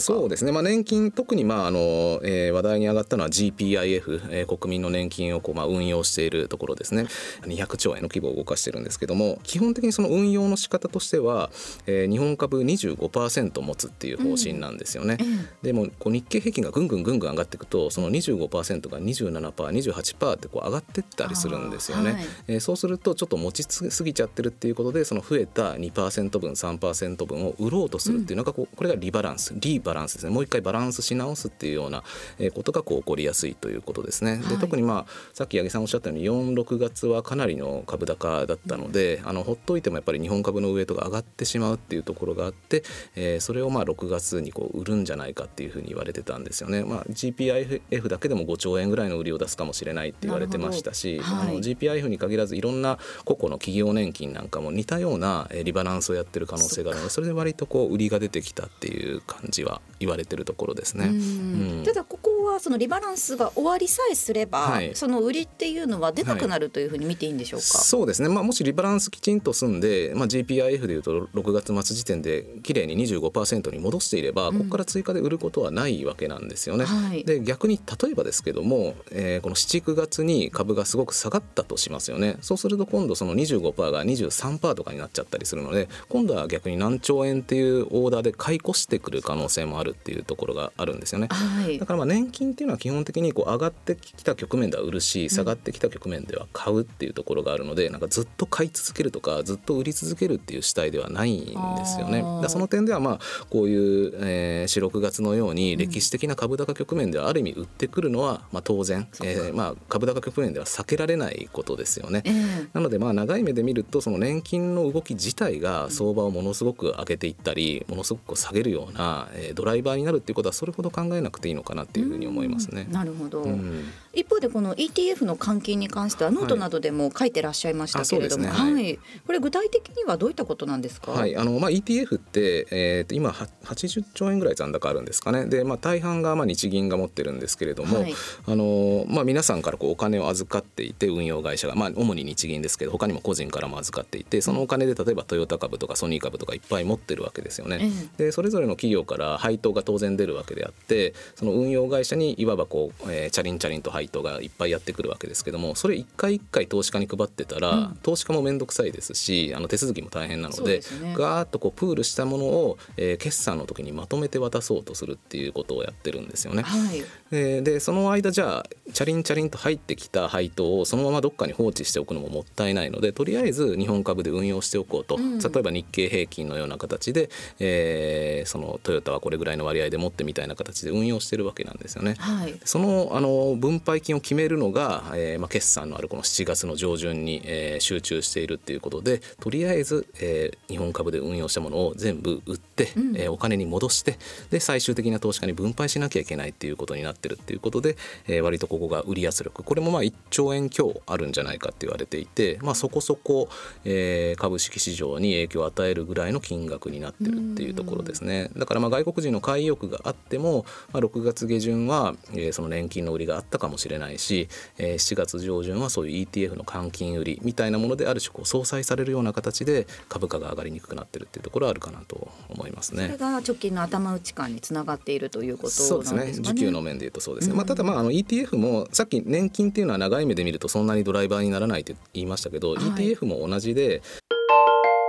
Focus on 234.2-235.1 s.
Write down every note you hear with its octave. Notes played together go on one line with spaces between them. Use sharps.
A#4
D5 A5 C6
A#4
F5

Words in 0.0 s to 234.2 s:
そうですね、まあ、年金特にまああの、えー話題に上がったのは GPIF、えー国民の年金をこうまあ運用しているところですね 200兆円の規模を動かしてるんですけども基本的にその運用の仕方としては、えー日本株25%持つっていう方針なんですよね。でもこう日経平均がぐんぐんぐんぐん上がっていくとその25%が 27%28% ってこう上がってったりするんですよね。はいえーそうするとちょっと持ちすぎちゃってるっていうことでその増えた2%分3%分を売ろうとするっていうののがこうこれがリバランスリバランスですね。もう一回バランスし直すっていうようなえーことがこう起こりやすいということですね。はい。で特にまあさっき八木さんおっしゃったように 46月はかなりの株高だったので、あのほっといてもやっぱり日本株のウエイトが上がってしまうっていうところがあって、えーそれをまあ6月にこう売るんじゃないかっていうふうに言われてたんですよね。まあ、GPIF だけでも5兆円ぐらいの売りを出すかもしれないって言われてましたし、はい。あの GPIF に限らずいろんな個々の企業年金なんかも似たようなえーリバランスをやってる可能性があるのでそれで割とこう売りが出てきたっていう感じは言われてるところですね。うん。うん。ただここはそのリバランスが終わりさえすれば、はい。その売りっていうのは出なくなるというふうに見ていいんでしょうか？そうですね、まあ、もしリバランスきちんと済んで、まあ、GPIF でいうと6月末時点で綺麗に25%に戻していれば、ここから追加で売ることはないわけなんですよね。はい。で逆に例えばですけども、えーこの79月に株がすごく下がったとしますよね。そうすると今度その25%が23%とかになっちゃったりするので今度は逆に何兆円っていうオーダーで買い越してくる可能性もあるっていうところがあるんですよね。はいだからまあ年金っていうのは基本的にこう上がってきた局面では売るし下がってきた局面では買うっていうところがあるので、なんかずっと買い続けるとかずっと売り続けるっていう主体ではないんですよね。だその点ではまあ こういう、えー、4、6月のように歴史的な株高局面ではある意味売ってくるのはまあ当然、えーまあ株高局面では避けられないことですよね。ええなのでまあ長い目で見るとその年金の動き自体が相場をものすごく上げていったりものすごく下げるようなえードライバーになるっていうことはそれほど考えなくていいのかなっていうふうに思いますね。なるほど、うん一方でこの ETF の換金に関してはノートなどでも書いてらっしゃいましたけれども、あそうですね。はい、これ具体的にはどういったことなんですか？はい、あのまあ ETF って、えーと今は80兆円ぐらい残高あるんですかね。で、まあ、大半がまあ日銀が持ってるんですけれども、はい。あのまあ、皆さんからこうお金を預かっていて運用会社が、まあ、主に日銀ですけど他にも個人からも預かっていてそのお金で例えばトヨタ株とかソニー株とかいっぱい持ってるわけですよね。でそれぞれの企業から配当が当然出るわけであってその運用会社にいわばこう、えーチャリンチャリンと配当がいっぱいやってくるわけですけどもそれ一回一回投資家に配ってたら、投資家も面倒くさいですしあの手続きも大変なのでね。ガーッとこうプールしたものを、えー決算の時にまとめて渡そうとするっていうことをやってるんですよね。はい、えーでその間じゃあチャリンチャリンと入ってきた配当をそのままどっかに放置しておくのももったいないのでとりあえず日本株で運用しておこうと、うん。例えば日経平均のような形で、えーそのトヨタはこれぐらいの割合で持ってみたいな形で運用してるわけなんですよね。はい、そのあの分配金を決めるのが、えーまあ、決算のあるこの7月の上旬に、えー集中しているっていうことでとりあえず、えー日本株で運用したものを全部売って、えーお金に戻して で最終的な投資家に分配しなきゃいけないっていうことになってるっていうことで、えー割とここが売り圧力。これもまあ1兆円強あるんじゃないかって言われていて、まあ、そこそこ、えー株式市場に影響を与えるぐらいの金額になってるっていうところですね。だからまあ外国人の買い意欲があっても、まあ、6月下旬は、えーその年金の売りがあったかもしれないし、えー7月上旬はそういう ETF の換金売りみたいなものである種こう相殺されるような形で株価が上がりにくくなってるっていうところはあるかなと思いますそれね。が直近の頭打ち感につながっているということそうですね。需給の面でいうとそうですね、まあ、ただまああの ETF もさっき年金っていうのは長い目で見るとそんなにドライバーにならないって言いましたけど、はい。ETF も同じで、